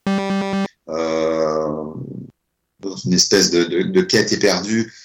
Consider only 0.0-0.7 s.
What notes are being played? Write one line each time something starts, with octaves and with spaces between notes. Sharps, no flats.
G3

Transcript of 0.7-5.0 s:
euh, dans une espèce de, de, de quête éperdue.